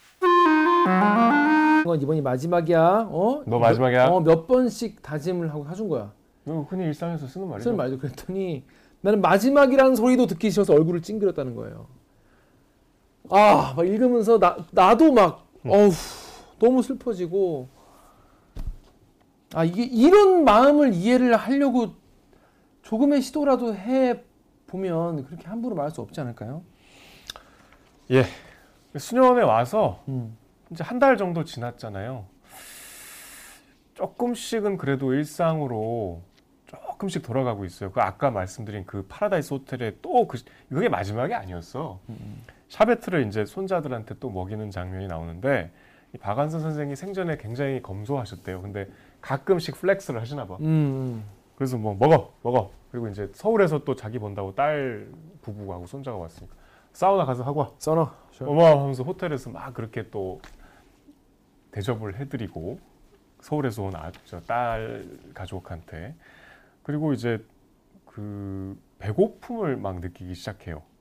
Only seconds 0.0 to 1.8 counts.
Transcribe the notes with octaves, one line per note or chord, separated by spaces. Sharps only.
F#4
F4
D#4
F4
F#3
G#3
A#3
D4
D#4